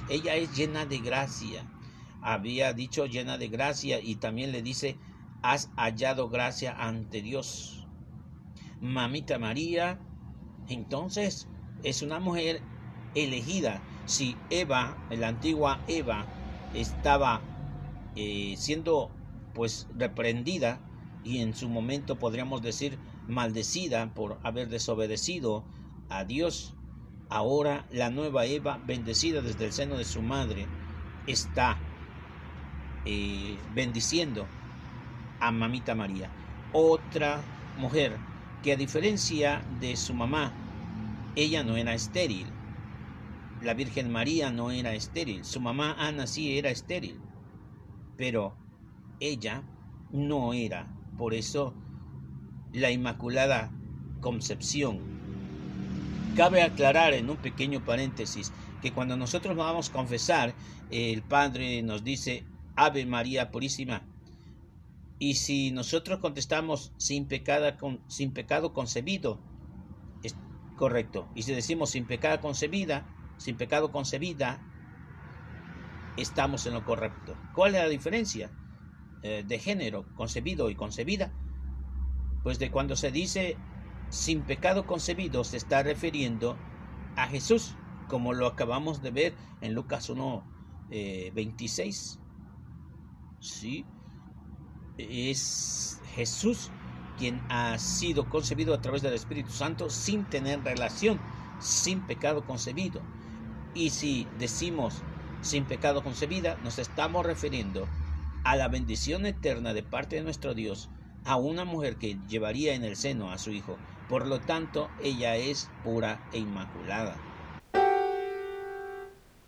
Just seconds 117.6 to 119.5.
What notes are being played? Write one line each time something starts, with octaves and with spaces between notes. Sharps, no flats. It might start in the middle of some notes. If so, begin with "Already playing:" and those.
F#4 G4 A4 F#5 G5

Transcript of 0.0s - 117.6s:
Ella es llena de gracia. Había dicho llena de gracia y también le dice, has hallado gracia ante Dios. Mamita María, entonces es una mujer elegida si Eva, la antigua Eva, estaba eh, siendo pues reprendida y en su momento podríamos decir maldecida por haber desobedecido a Dios. Ahora la nueva Eva, bendecida desde el seno de su madre, está eh, bendiciendo a mamita María. Otra mujer que a diferencia de su mamá, ella no era estéril. La Virgen María no era estéril. Su mamá Ana sí era estéril. Pero ella no era. Por eso la Inmaculada Concepción. Cabe aclarar en un pequeño paréntesis que cuando nosotros vamos a confesar, el Padre nos dice Ave María Purísima. Y si nosotros contestamos sin, sin pecado concebido, es correcto. Y si decimos sin pecado concebida, sin pecado concebida, estamos en lo correcto. ¿Cuál es la diferencia eh, de género, concebido y concebida? Pues de cuando se dice sin pecado concebido se está refiriendo a Jesús, como lo acabamos de ver en Lucas 1, 26. Eh, sí, es Jesús quien ha sido concebido a través del Espíritu Santo sin tener relación, sin pecado concebido. Y si decimos sin pecado concebida, nos estamos refiriendo a la bendición eterna de parte de nuestro Dios a una mujer que llevaría en el seno a su hijo. Por lo tanto, ella es pura e inmaculada.